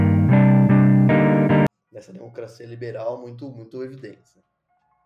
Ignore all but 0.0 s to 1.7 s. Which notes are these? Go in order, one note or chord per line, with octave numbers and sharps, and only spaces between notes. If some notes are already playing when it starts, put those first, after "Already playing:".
Already playing: G2 D#3 A#3
C3 G3 D4
C3 G3 D4
D3 G3 A#3 D#4
D3 G3 A#3 D#4